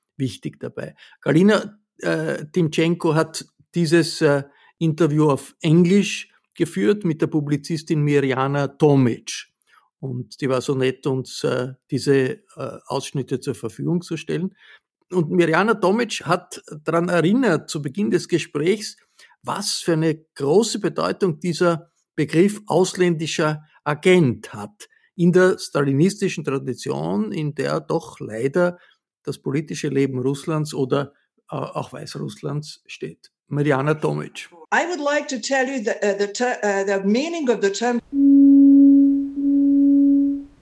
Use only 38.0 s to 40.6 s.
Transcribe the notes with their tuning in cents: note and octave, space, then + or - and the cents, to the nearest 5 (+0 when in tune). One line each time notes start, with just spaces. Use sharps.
C#4 +5
C#4 +15